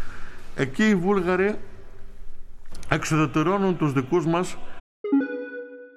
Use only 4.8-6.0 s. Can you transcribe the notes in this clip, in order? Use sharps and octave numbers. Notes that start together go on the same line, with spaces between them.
G#4
C#4
B4